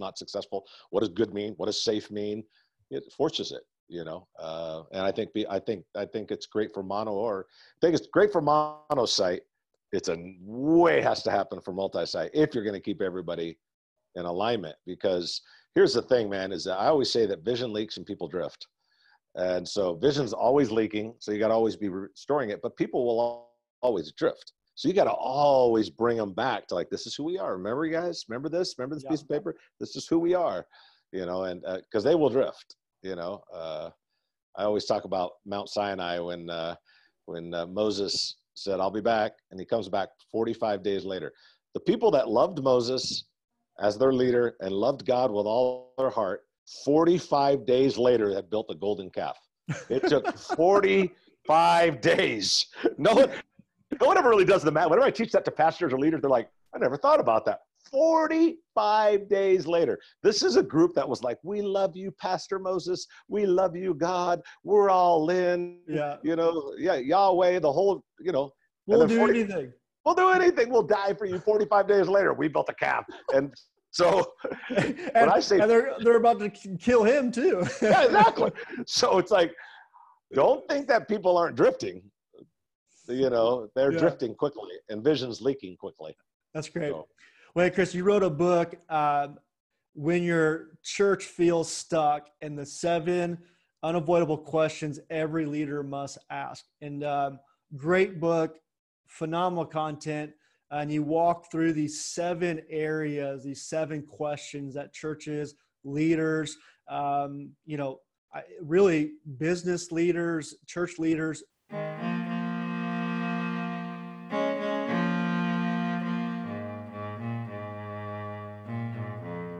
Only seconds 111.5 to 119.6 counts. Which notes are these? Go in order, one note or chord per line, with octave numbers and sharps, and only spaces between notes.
D#3 G#3
F3 A#3
F3 A#3
G#3 C#4
G#3 C#4
F3 A#3
F3 A#3
G#2
G#2
A#2
G#2
A#2
G#2
F2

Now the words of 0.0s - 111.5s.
not successful, what does good mean, what does safe mean. It forces it, you know. Uh, and I think I think I think it's great for mono, or I think it's great for mono site. It's a way has to happen for multi-site if you're going to keep everybody in alignment. Because here's the thing, man, is that I always say that vision leaks and people drift. And so vision's always leaking, so you got to always be restoring it. But people will always drift. So you got to always bring them back to like, this is who we are. Remember, you guys? Remember this? Remember this yeah. piece of paper? This is who we are. You know, and because uh, they will drift. You know, uh, I always talk about Mount Sinai when uh, when uh, Moses said, "I'll be back," and he comes back 45 days later. The people that loved Moses as their leader and loved God with all their heart 45 days later had built a golden calf. It took 45 days. No one, no one ever really does the math. Whenever I teach that to pastors or leaders, they're like, I never thought about that. 45 days later. This is a group that was like, We love you, Pastor Moses. We love you, God. We're all in. Yeah. You know, yeah, Yahweh, the whole, you know. We'll do 40, anything. We'll do anything. We'll die for you. 45 days later, we built a calf. And so and, when I say they're they're about to kill him too. yeah, exactly. So it's like, don't think that people aren't drifting. You know, they're yeah. drifting quickly, and vision's leaking quickly. That's great. So. Well, Chris, you wrote a book. Uh, when your church feels stuck, and the seven unavoidable questions every leader must ask. And um, great book, phenomenal content and you walk through these seven areas, these seven questions that churches, leaders, um, you know, really business leaders, church leaders,